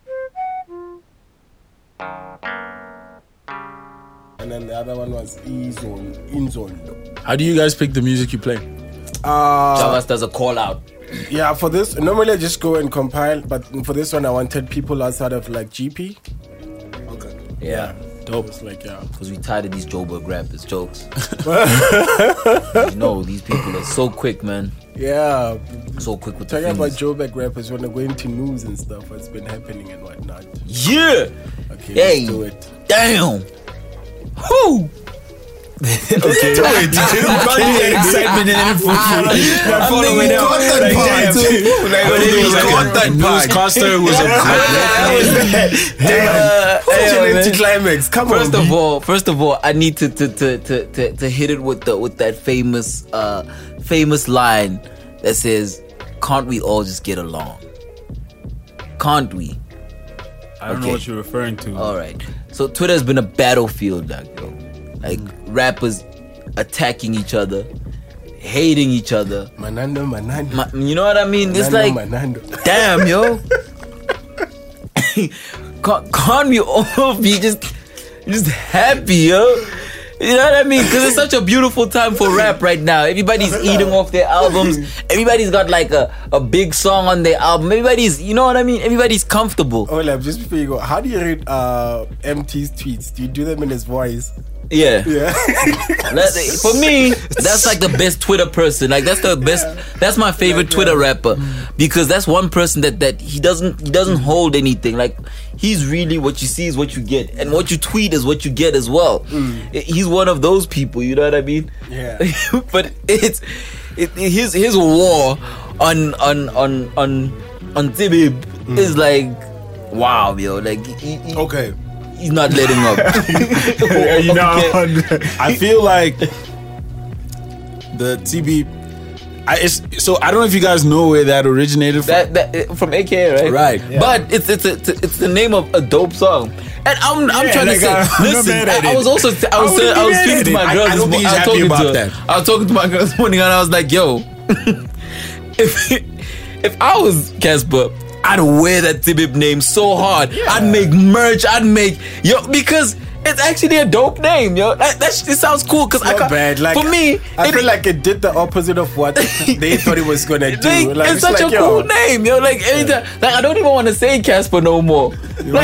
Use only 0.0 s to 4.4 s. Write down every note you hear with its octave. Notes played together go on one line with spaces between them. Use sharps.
C5
F#5
F4
F#2 D#3
F#2 A#3 B3
C#3 G3